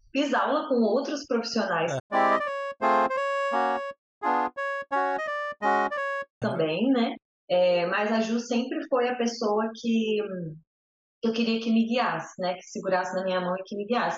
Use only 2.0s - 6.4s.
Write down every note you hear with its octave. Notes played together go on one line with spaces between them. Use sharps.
G#3 C4 E4 G4 D5
D#5
D5
C#5
A3 C4 F4 G#4 C5
C5
C#5
A#3 C#4 F#4
B3 D4 F4 G#4
C#5
C#4 F#4 C#5
D#5
D5
G#3 C#4 F#4 D#5
D5
C#5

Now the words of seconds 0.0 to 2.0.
Fiz aula com outros profissionais uhum.